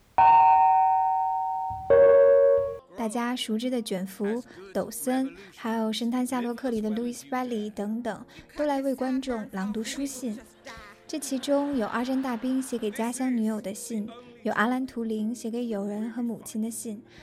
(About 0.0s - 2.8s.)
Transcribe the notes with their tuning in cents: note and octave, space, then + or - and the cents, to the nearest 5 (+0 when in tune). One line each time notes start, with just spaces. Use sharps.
F#5 +45 A#5 -20
A#4 +0 C#5 +0